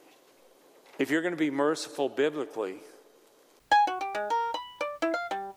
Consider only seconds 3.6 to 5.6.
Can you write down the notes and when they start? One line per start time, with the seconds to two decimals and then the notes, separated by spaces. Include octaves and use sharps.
3.71 G#5
3.87 F#4
4.01 G4
4.15 G#3
4.30 A#4
4.54 B5
4.81 D5
5.02 E4
5.14 F5
5.31 G3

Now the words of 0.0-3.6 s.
If you're going to be merciful biblically,